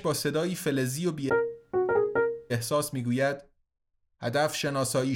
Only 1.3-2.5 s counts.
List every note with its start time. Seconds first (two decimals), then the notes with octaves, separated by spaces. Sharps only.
1.31 A#4
1.73 F#4
1.89 A#4
1.95 G#4
2.15 A#4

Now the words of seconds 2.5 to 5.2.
احساس می‌گوید هدف شناسایی